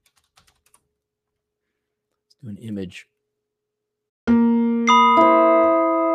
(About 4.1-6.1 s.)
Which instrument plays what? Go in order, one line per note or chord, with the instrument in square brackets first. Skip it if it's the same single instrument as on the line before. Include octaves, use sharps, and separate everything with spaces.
[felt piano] A#3
[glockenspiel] B5 D#6 C7
[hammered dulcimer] E4 C5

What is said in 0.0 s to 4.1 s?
Let's do an image.